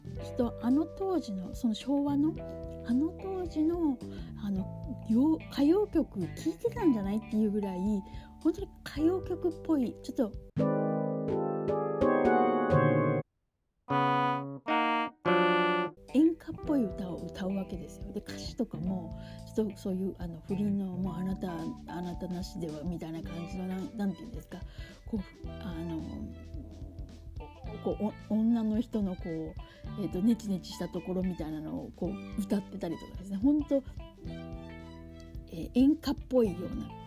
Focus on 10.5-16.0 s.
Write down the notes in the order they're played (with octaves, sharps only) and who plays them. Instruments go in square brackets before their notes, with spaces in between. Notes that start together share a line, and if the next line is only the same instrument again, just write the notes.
[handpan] D#3 G#3 C4 B4 D5
F4 G4 A4
G#4 D5
B3 D#4 G4 C5 C#5
A#3 F#4 G#4 F#5
A#2 D3 D#3 C5 C#5
[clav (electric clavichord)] C#3 [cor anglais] B3
[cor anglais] A#3 [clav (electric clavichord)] D#4 F#5
[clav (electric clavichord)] F3 F#3 [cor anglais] D4